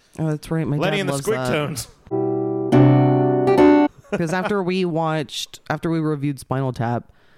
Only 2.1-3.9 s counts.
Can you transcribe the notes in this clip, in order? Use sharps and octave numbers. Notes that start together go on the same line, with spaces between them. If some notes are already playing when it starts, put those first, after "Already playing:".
Already playing: B2 G3 E4 G4
C3 G3 D4 F#4
G4
D4 F#4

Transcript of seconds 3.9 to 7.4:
Because after we watched, after we reviewed Spinal Tap,